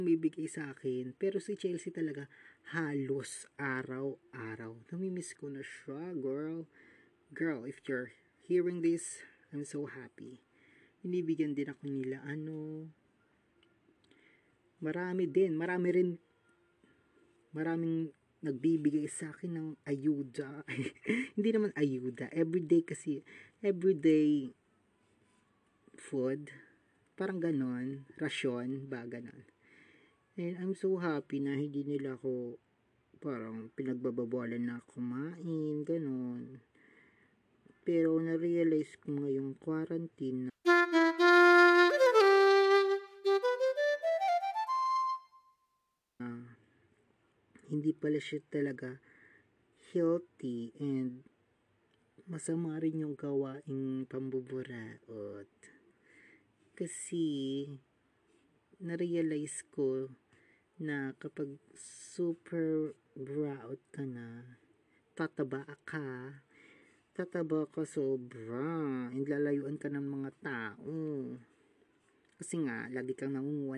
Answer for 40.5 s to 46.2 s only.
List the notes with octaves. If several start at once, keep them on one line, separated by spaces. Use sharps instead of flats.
F4
E4
F4
D5
C5
B4
A4
G4
G4
B4
C5
D5
E5
G5
F5
G5
A5
C6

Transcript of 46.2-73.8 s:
na hindi pala siya talaga healthy and masama rin yung gawaing pambuburaot. Kasi na-realize ko na kapag super buraot ka na, tataba ka, tataba ka sobra, and lalayuan ka ng mga tao. Kasi nga, lagi kang nangunguha